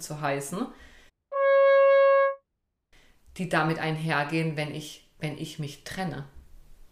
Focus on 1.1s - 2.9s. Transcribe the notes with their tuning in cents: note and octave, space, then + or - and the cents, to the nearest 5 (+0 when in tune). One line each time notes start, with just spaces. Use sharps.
C#5 -15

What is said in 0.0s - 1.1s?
zu heißen,